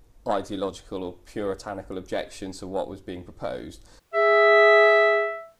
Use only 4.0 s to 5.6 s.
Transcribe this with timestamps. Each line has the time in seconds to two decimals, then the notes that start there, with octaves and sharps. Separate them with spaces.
4.14 G#4 E5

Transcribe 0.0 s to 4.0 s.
ideological or puritanical objection to what was being proposed.